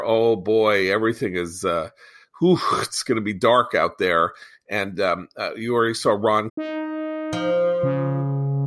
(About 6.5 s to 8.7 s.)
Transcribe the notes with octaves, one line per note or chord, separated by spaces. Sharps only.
D#4
F3
C#3